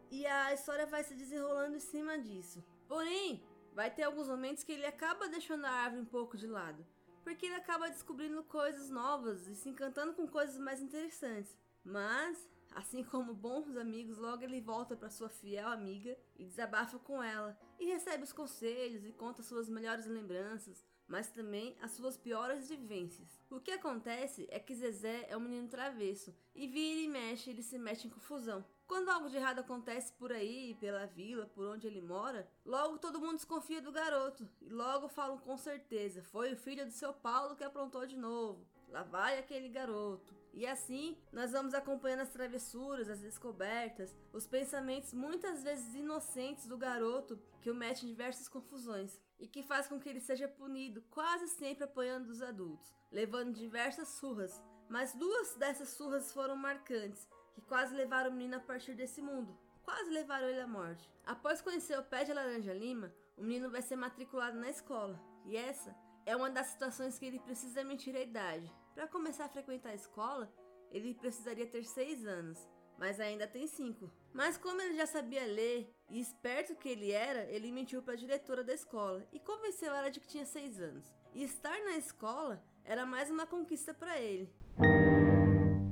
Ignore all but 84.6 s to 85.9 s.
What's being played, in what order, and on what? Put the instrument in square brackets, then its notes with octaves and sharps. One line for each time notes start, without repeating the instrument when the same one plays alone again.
[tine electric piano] E2 D#3 A#6 [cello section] G2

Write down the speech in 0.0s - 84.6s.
E a história vai se desenrolando em cima disso. Porém, vai ter alguns momentos que ele acaba deixando a árvore um pouco de lado porque ele acaba descobrindo coisas novas e se encantando com coisas mais interessantes. Mas, assim como bons amigos, logo ele volta para sua fiel amiga e desabafa com ela, e recebe os conselhos e conta suas melhores lembranças, mas também as suas piores vivências. O que acontece é que Zezé é um menino travesso e vira e mexe, ele se mete em confusão. Quando algo de errado acontece por aí, pela vila, por onde ele mora, logo todo mundo desconfia do garoto e logo falam com certeza: foi o filho do seu Paulo que aprontou de novo. lá vai aquele garoto. E assim, nós vamos acompanhando as travessuras, as descobertas, os pensamentos muitas vezes inocentes do garoto que o mete em diversas confusões e que faz com que ele seja punido, quase sempre apoiando os adultos, levando diversas surras. Mas duas dessas surras foram marcantes, que quase levaram o menino a partir desse mundo, quase levaram ele à morte. Após conhecer o pé de laranja lima, o menino vai ser matriculado na escola, e essa é uma das situações que ele precisa mentir a idade. Para começar a frequentar a escola, ele precisaria ter 6 anos, mas ainda tem 5. Mas como ele já sabia ler e esperto que ele era, ele mentiu para a diretora da escola e convenceu ela de que tinha 6 anos. E estar na escola era mais uma conquista para ele.